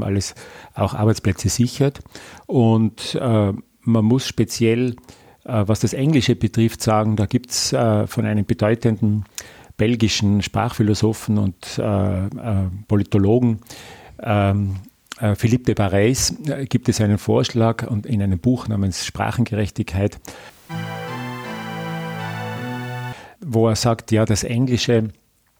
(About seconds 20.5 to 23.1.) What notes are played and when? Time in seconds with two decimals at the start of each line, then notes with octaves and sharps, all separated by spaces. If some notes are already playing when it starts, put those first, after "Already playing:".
20.69 A2 E3 G5 B5
21.06 B2 A5 C6
21.43 A2 E3 G5 B5
21.81 A2 E3
22.18 A2 E3 F#5 A5
22.55 B2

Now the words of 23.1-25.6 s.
wo er sagt, ja, das Englische